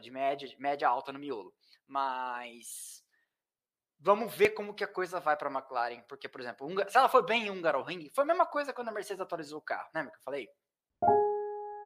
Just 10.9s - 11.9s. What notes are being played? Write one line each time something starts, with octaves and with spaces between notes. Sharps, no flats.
F5
G#4 G#5